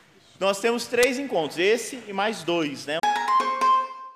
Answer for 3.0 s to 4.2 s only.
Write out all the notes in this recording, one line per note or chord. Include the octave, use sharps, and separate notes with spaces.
G#5
A#5
C6
C5 C#6
C5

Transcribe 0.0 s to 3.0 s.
Nós temos três encontros, esse e mais dois, né?